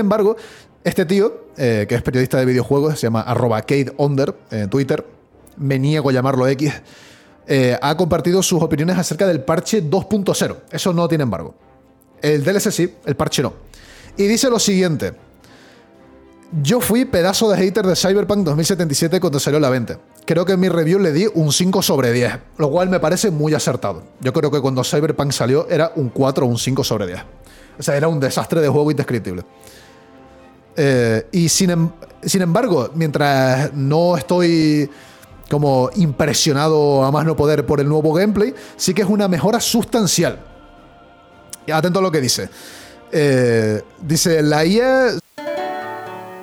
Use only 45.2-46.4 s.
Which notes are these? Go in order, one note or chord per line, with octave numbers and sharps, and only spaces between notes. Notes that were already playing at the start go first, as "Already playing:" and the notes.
D4
E4
A3 F#4
A2
F#3